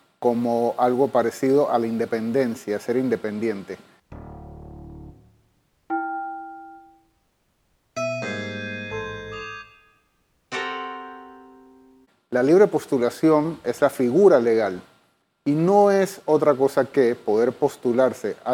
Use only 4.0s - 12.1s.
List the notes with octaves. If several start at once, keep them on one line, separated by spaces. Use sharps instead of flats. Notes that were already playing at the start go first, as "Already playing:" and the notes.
D1
E4 G5 F6
B2 E5 D#7
G#2 G3 A#3 G6 G#6 C7
A1 A4 C6 G#6
D6 D#6 F7
C4 F#4 G4 A4 A#4